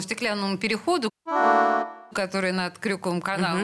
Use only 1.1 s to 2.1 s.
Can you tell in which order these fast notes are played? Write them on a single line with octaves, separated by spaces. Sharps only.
E4 D4 F#4 A#3 A3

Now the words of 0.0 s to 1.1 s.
стеклянному переходу,